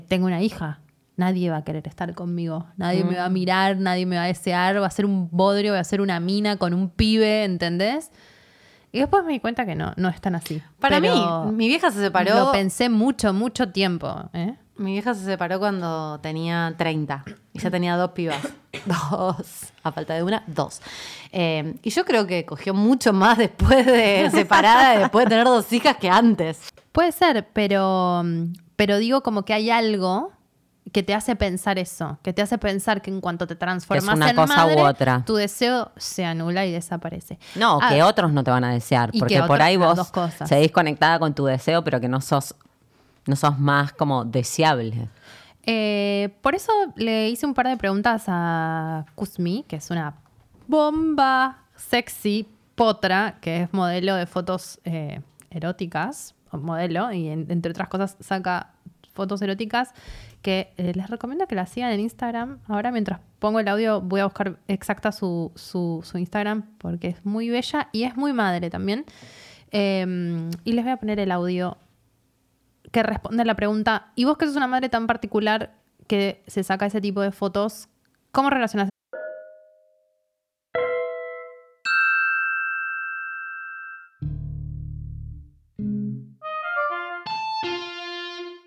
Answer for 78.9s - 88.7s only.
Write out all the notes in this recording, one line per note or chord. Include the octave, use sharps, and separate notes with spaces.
C5 D#5
B4 E5 C6
E6 F6 G6 E7
D1 D3
C3 G#3
D#5
F5
D5
F4
A5
F4